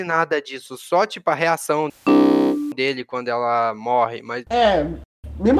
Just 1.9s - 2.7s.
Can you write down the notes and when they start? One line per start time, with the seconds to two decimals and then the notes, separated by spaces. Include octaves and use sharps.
2.07 C2 D4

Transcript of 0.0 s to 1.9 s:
nada disso, só tipo a reação